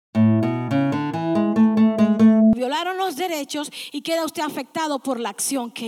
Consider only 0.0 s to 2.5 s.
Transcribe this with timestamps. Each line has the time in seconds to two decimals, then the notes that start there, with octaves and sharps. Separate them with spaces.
0.15 A2
0.43 B2
0.71 C#3
0.92 D3
1.13 E3
1.35 G#3
1.56 A3
1.77 A3
1.98 G#3
2.19 A3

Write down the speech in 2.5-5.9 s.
violaron los derechos y queda usted afectado por la acción que